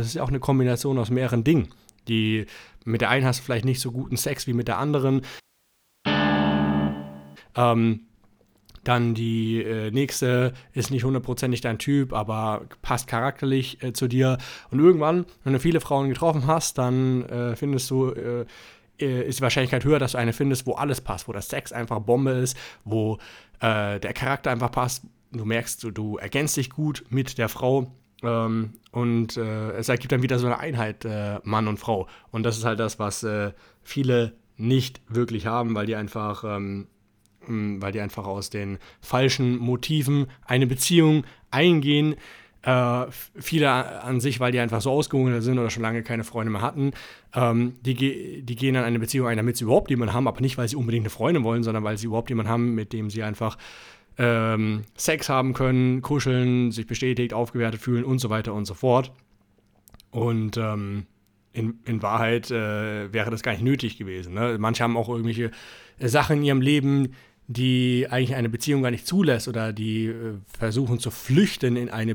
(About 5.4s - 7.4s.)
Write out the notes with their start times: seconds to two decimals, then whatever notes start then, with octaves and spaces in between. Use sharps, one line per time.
6.06 D2 G#3 D4